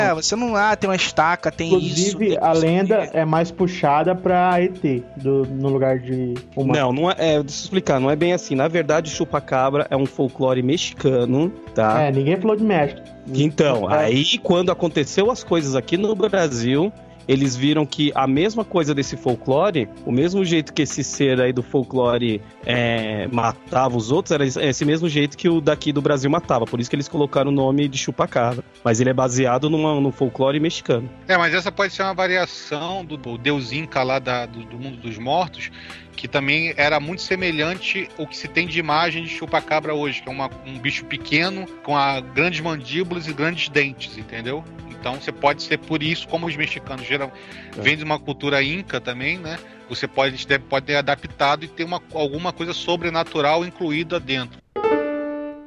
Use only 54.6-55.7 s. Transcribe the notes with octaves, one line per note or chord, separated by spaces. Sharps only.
G#4
A4
D4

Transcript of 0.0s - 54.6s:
é, você não ah, tem uma estaca, tem isso. Inclusive, a lenda é mais puxada pra ET, do, no lugar de humano. Não, não é, é, deixa eu explicar, não é bem assim. Na verdade, chupacabra é um folclore mexicano, tá? É, ninguém falou de México. Então, É. aí quando aconteceu as coisas aqui no Brasil, eles viram que a mesma coisa desse folclore, o mesmo jeito que esse ser aí do folclore é, matava os outros, era esse mesmo jeito que o daqui do Brasil matava. Por isso que eles colocaram o nome de chupacabra. Mas ele é baseado numa, no folclore mexicano. É, mas essa pode ser uma variação do, do deus Inca lá da- do, do mundo dos mortos, que também era muito semelhante ao que se tem de imagem de chupacabra hoje, que é uma- um bicho pequeno com a, grandes mandíbulas e grandes dentes, entendeu? Então você pode ser por isso, como os mexicanos geral vêm de uma cultura inca também, né? Você pode, deve- pode ter adaptado e ter uma, alguma coisa sobrenatural incluída dentro.